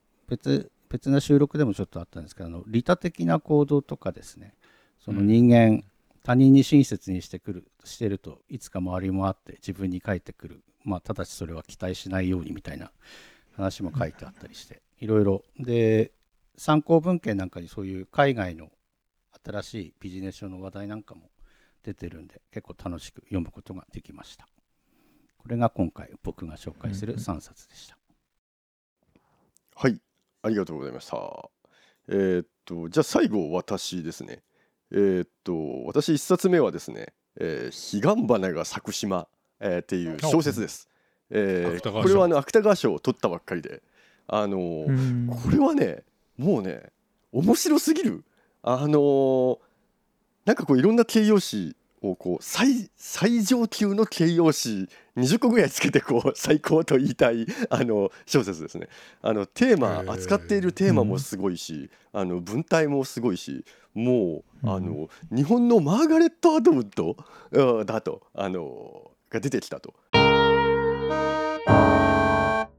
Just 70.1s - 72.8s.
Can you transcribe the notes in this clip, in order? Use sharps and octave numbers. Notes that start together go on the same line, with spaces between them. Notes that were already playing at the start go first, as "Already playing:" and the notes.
C#2 A#4
D#4
F#1 C#2 A3 D#4 G5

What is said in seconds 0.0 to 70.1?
別別な収録でもちょっとあったんですけどあの利他的な行動とかですね。その人間、うん、他人に親切にしてくるしてるといつか周りもあって自分に返ってくるまあただしそれは期待しないようにみたいな話も書いてあったりしていろいろ。で参考文献なんかにそういう海外の新しいビジネス書の話題なんかも出てるんで結構楽しく読むことができました。これが今回僕が紹介する3冊でした、はいありがとうございました。えー、っと、じゃあ最後、私ですね。えー、っと、私1冊目はですね、えー、彼岸花が咲く島、えー、っていう小説です。えー、これはあの芥川賞を取ったばっかりで、あのー、これはね、もうね、面白すぎる。あのー、なんかこういろんな形容詞 をこう最最上級の形容詞20個ぐらいつけてこう最高と言いたいあの小説ですね。あのテーマ扱っているテーマもすごいし、あの文体もすごいしもうあの日本のマーガレット・アドウッドだとあのが出てきたと